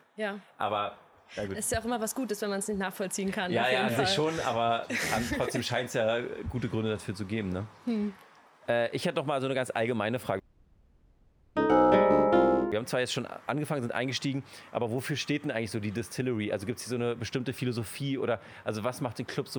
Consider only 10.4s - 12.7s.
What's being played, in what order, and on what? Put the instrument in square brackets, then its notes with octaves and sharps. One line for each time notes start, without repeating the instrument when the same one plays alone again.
[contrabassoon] C#2 [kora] D#4 [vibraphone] A4
[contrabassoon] B1 [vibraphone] C5 G#5 E6 [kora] F#5
[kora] G3 G#3
[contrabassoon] D2
[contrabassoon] C2 [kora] F4